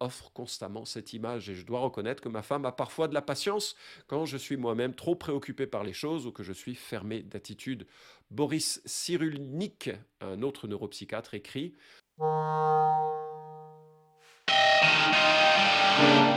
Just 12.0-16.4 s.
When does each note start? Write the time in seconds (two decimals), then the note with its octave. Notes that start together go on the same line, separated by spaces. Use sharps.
12.20 D#3
14.49 D#5 E5 G5
14.83 D#3 A3
15.14 D#4 F4
15.57 A2 G3
15.97 C#3 A#3 D4